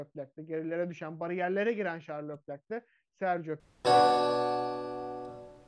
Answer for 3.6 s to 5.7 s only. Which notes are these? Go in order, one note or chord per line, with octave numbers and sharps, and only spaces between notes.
B2 D4 C#5 F#5